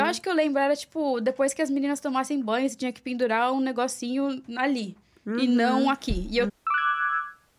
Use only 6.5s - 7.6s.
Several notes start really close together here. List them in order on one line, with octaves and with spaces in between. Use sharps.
E6 D6 F#6 G#6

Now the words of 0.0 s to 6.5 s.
Eu acho que eu lembro, era tipo, depois que as meninas tomassem banho, você tinha que pendurar um negocinho ali. Uhum. E não aqui. E eu uhum.